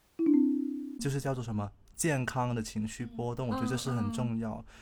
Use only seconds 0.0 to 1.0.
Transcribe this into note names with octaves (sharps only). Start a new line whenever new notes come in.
E4
D4
C4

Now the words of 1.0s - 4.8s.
就是叫做什么健康的情绪波动，我觉得这是很重要。